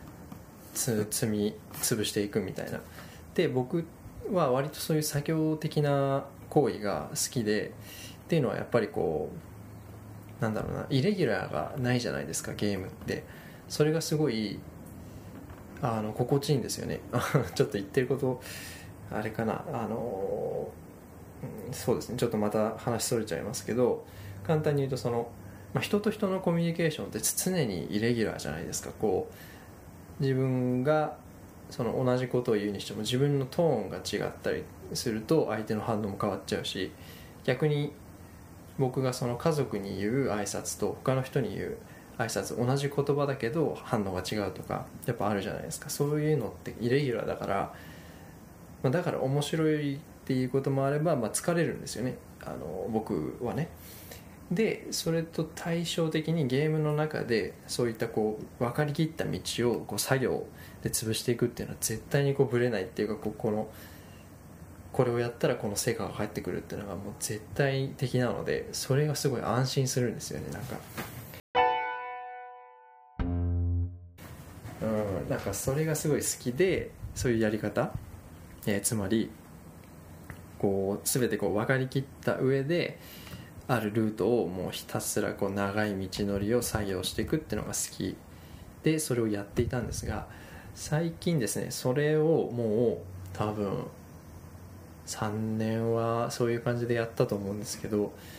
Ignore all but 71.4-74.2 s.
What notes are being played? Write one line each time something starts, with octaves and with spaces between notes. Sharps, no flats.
B4 F#5 A5
F2